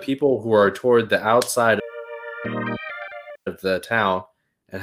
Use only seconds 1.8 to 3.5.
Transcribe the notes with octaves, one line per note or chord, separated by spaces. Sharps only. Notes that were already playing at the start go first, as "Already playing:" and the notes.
Already playing: A#4 D5
A#2 G3 A#3 D#4 C5 D#5
D#5 G5
D5 F5
G5
D5 F5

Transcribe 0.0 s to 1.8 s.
people who are toward the outside